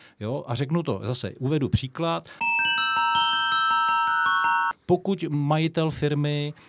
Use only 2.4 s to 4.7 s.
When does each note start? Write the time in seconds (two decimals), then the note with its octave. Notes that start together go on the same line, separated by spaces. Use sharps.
2.41 A#5 E7
2.59 G6
2.65 F#7
2.78 E6
2.96 A#5
3.15 A#5 G7
3.33 G6
3.52 E6
3.70 A#5
3.88 A#5
4.07 F#6
4.26 C#6
4.44 A#5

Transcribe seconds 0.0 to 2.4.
Jo? A řeknu to zase, uvedu příklad.